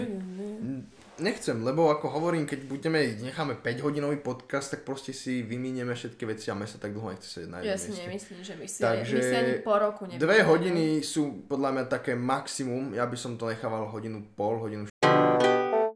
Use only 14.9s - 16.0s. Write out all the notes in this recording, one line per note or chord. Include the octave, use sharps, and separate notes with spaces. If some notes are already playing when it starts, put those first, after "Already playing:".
B2 D3 F3 G4
B3 G4
A3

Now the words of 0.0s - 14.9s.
nie, nie. Nechcem, lebo ako hovorím, keď budeme, necháme 5 hodinový podcast, tak proste si vyminieme všetky veci a my sa tak dlho nechce sedieť na jednom Ja si nemyslím, že my si, Takže my si ani po roku nebudeme. Dve hodiny sú podľa mňa také maximum, ja by som to nechával hodinu pol, hodinu